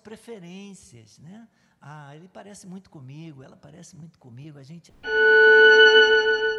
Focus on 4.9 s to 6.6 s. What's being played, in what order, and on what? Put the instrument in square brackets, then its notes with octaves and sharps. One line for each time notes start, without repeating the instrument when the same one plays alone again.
[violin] A4 F#6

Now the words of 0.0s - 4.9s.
preferências, né? Ah, ele parece muito comigo, ela parece muito comigo, a gente